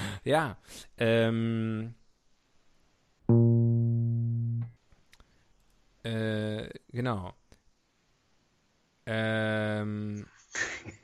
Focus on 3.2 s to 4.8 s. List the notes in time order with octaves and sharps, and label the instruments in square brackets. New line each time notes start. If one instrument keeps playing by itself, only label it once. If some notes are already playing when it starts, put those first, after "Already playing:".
[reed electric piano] A#2